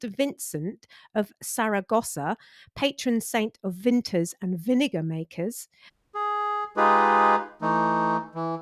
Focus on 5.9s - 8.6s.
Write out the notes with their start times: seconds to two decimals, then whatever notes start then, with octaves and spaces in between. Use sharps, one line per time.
6.15 G#4
6.77 G#3 D#4 F4 G4 G#4 B4
7.62 E3 A3 D#4
8.35 E3